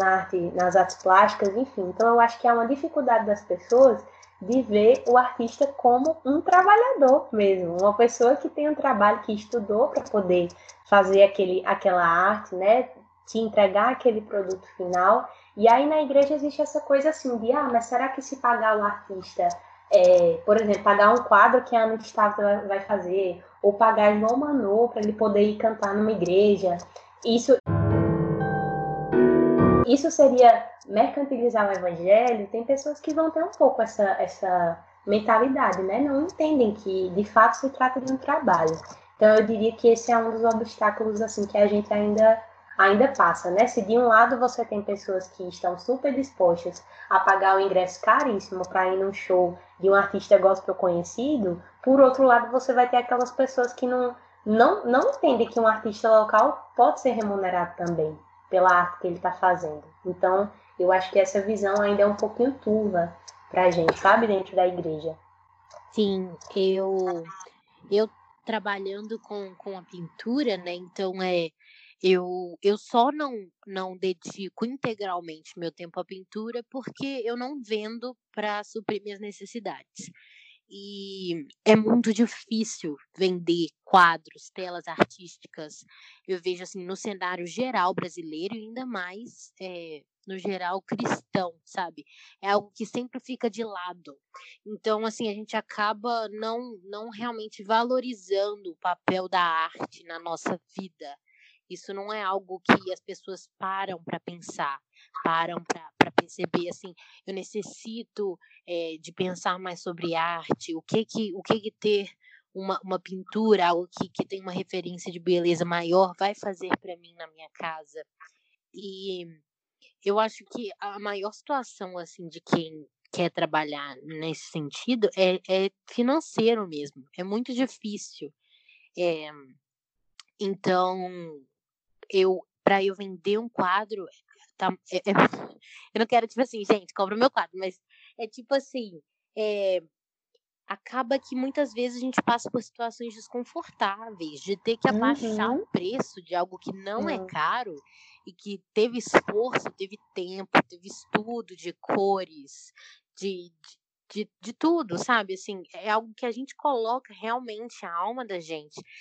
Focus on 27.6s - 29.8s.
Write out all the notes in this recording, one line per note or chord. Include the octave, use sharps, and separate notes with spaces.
E2 G#2 D3
D#1 A#3 A4
G5
A3 B3 D4 E4 F#4 A#4
F#1 D2 A#2 A#4 D6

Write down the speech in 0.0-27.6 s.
na arte, nas artes plásticas, enfim. Então eu acho que há uma dificuldade das pessoas de ver o artista como um trabalhador mesmo, uma pessoa que tem um trabalho, que estudou para poder fazer aquele, aquela arte, né? Te entregar aquele produto final. E aí na igreja existe essa coisa assim de, ah, mas será que se pagar o artista, é, por exemplo, pagar um quadro que a Ana Gustavo vai fazer, ou pagar João Manô para ele poder ir cantar numa igreja, isso,